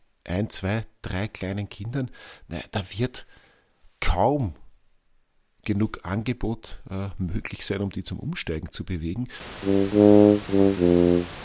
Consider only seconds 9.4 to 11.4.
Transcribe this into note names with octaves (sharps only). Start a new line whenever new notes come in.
G2
G#2
G2
F2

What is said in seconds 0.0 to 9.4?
ein, zwei, drei kleinen Kindern, naja, da wird kaum genug Angebot äh, möglich sein, um die zum Umsteigen zu bewegen.